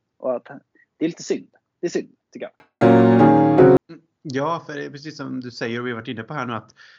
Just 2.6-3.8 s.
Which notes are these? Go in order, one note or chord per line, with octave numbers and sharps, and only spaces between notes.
A#2 F#3 A#3 C#4
D#3 A#3 C#4 G#4
C#3 F#3 C4 F#4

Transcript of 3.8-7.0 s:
Ja, för det är precis som du säger och vi har varit inne på här nu att